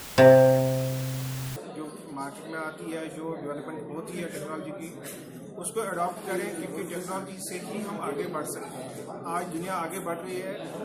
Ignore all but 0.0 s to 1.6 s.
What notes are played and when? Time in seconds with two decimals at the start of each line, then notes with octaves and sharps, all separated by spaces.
0.18 C3